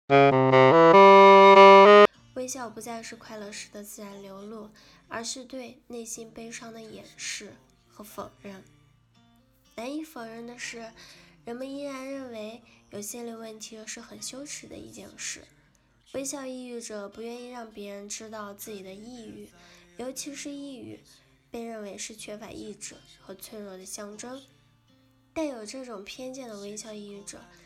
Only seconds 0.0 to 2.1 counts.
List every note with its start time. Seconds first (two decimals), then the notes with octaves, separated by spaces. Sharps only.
0.11 C#3
0.31 C3
0.52 C3
0.72 E3
0.93 G3
1.56 G3
1.86 G#3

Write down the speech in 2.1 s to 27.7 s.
微笑不再是快乐时的自然流露，而是对内心悲伤的掩饰和否认。难以否认的是，人们依然认为有心理问题是很羞耻的一件事。微笑抑郁者不愿意让别人知道自己的抑郁，尤其是抑郁被认为是缺乏意志和脆弱的象征。带有这种偏见的微笑抑郁者